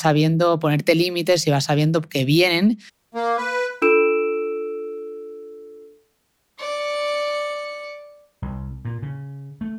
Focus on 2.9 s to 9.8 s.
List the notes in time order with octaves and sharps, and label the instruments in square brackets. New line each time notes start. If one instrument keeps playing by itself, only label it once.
[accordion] A#3
B4
[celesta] D4 F4 A4 E6 D7 E7
[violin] D5 C#7
[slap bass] C2
A#2
C#3
A3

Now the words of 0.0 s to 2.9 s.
sabiendo ponerte límites y vas sabiendo que vienen